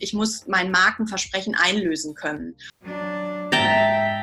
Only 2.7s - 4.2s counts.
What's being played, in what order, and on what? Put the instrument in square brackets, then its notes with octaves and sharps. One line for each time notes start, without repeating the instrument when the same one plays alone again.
[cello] F#3 D4
[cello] G#2 E5 [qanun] G5 A5 A#5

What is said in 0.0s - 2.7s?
ich muss mein Markenversprechen einlösen können.